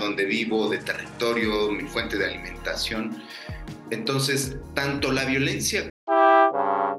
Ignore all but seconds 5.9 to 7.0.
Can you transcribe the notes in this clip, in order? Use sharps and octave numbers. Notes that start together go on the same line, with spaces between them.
E4 G4
G2 C#3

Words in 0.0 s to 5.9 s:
donde vivo, de territorio, mi fuente de alimentación. Entonces, tanto la violencia